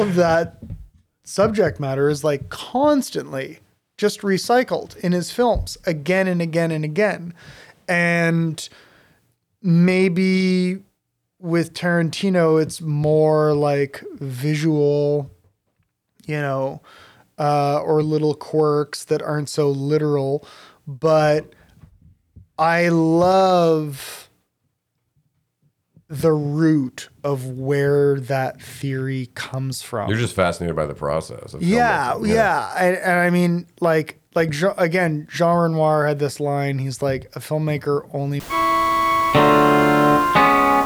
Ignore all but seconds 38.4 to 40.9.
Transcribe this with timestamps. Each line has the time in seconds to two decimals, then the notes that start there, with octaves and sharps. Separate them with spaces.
38.50 E4 C#6
39.35 D3 F#3 A3 F4 C5
40.35 G#3 B3 C#4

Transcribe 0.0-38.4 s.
of that subject matter is like constantly just recycled in his films again and again and again. And maybe with Tarantino, it's more like visual, you know, uh, or little quirks that aren't so literal. But I love the root of where that theory comes from. You're just fascinated by the process. Of Yeah, yeah, And, and I mean, like, like again, Jean Renoir had this line. He's like, a filmmaker only